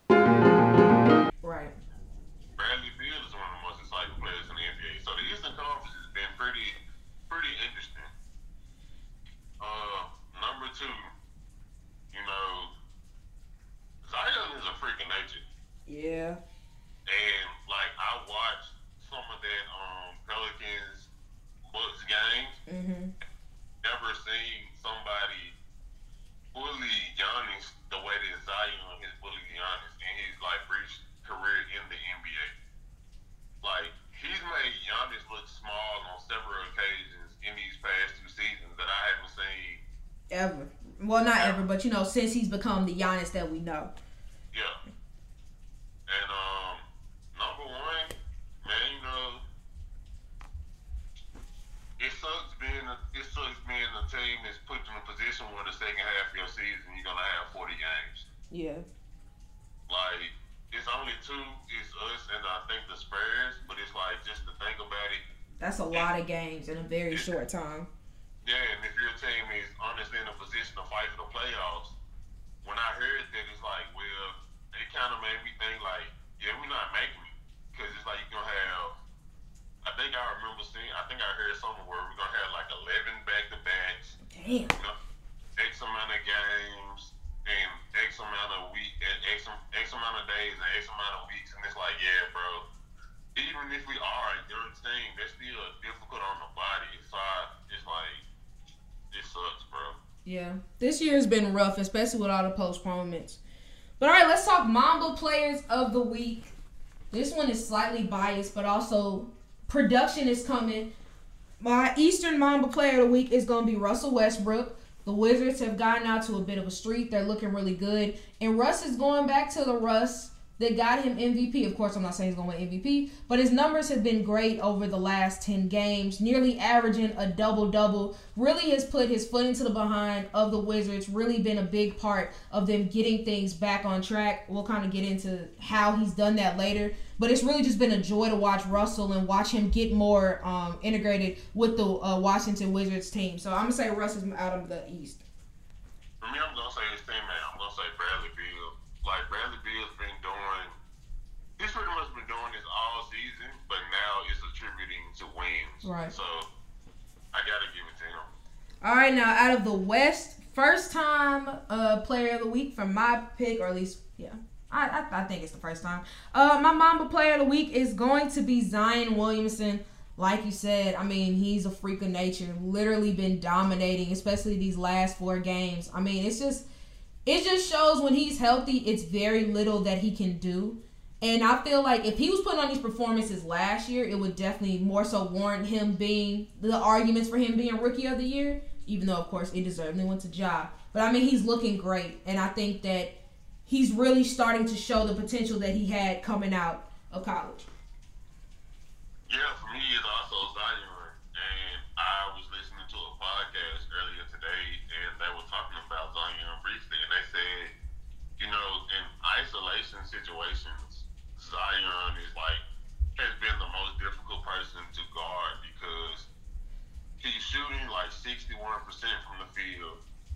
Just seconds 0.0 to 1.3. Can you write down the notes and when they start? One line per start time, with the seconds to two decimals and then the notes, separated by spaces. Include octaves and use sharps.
0.10 G#3 F4
0.26 A#2
0.42 F3 G#3
0.58 A#2
0.74 F3 G#3
0.90 A#2
1.06 A#3 D#4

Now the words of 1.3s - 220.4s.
Right. Bradley Beal is one of the most exciting players in the NBA. So the Eastern Conference has been pretty, pretty interesting. Uh, number two, you know, Zion is a freak of nature. Yeah. And like I watched some of that um, Pelicans Bucks games. Mm-hmm. Never seen somebody fully Giannis the way that Zion is fully Giannis in his like brief career in the NBA. Like he's made Giannis look small on several occasions in these past two seasons that I haven't seen ever. Well, not ever, but you know, since he's become the Giannis that we know. Yeah. And um, number one, man, you know, it sucks being a, it sucks being a team that's put in a position where the second half of your season you're gonna have 40 games. Yeah. Like it's only two, it's us and I think the Spurs, but it's like just to think about it. That's a lot of games in a very short time. Yeah, and if your team is honestly in a position to fight for the playoffs, when I heard that, it's like, well, it kind of made me think like, yeah, we're not making it because it's like you're gonna have. I think I remember seeing. I think I heard somewhere where we're gonna have like eleven back to backs. Damn. X amount of games and X amount of week, X X amount of days and X amount of weeks, and it's like, yeah, bro. Even if we are a young team, that's still difficult on the body. So I, it's like, it sucks, bro. Yeah, this year has been rough, especially with all the postponements. But all right, let's talk Mamba players of the week. This one is slightly biased, but also production is coming. My Eastern Mamba player of the week is going to be Russell Westbrook. The Wizards have gotten out to a bit of a streak. They're looking really good. And Russ is going back to the Russ that got him MVP. Of course, I'm not saying he's going to win MVP, but his numbers have been great over the last 10 games, nearly averaging a double double. Really has put his foot into the behind of the Wizards, really been a big part of them getting things back on track. We'll kind of get into how he's done that later, but it's really just been a joy to watch Russell and watch him get more um, integrated with the uh, Washington Wizards team. So I'm going to say Russell's out of the East. For me, I'm going to say his teammate. I'm going to say Bradley Beal. Like, Bradley Beal's been doing he's pretty much been doing this all season, but attributing to wins. Right. So I gotta give it to him. All right, now out of the West, first time uh, player of the week from my pick, or at least yeah. I, I, I think it's the first time. Uh, my Mamba player of the week is going to be Zion Williamson. Like you said, I mean, he's a freak of nature. Literally been dominating, especially these last four games. I mean, it's just, it just shows when he's healthy, it's very little that he can do. And I feel like if he was putting on these performances last year, it would definitely more so warrant him being the arguments for him being rookie of the year. Even though, of course, it deserved. He went to job, but I mean, he's looking great, and I think that he's really starting to show the potential that he had coming out of college. Yeah, for me, it's also Zion, and I was listening to a podcast earlier today, and they were talking about Zion briefly, and they said, you know, in isolation situations Zion is like has been the most difficult person to guard because he's shooting like 61% from the field.